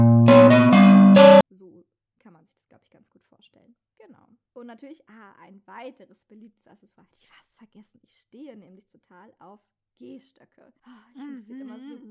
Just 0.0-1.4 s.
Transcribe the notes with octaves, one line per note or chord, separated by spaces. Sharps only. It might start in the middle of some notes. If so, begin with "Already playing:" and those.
Already playing: A#2
B3 C#5
D#5
G3 F5
D4 C#5